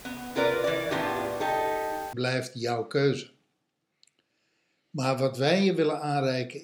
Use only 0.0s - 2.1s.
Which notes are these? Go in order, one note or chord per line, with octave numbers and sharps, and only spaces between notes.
B3
F4 A#4 B4 D5
E3 D5
A2 B3 D4 D#4 F4 G4
D#4 G4 A4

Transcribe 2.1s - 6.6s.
blijft jouw keuze. Maar wat wij je willen aanreiken